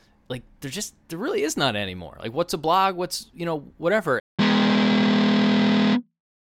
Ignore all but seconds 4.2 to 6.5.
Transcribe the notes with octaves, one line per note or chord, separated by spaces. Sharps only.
G#3 B3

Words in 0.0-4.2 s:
like there just there really is not anymore. Like what's a blog? What's you know whatever.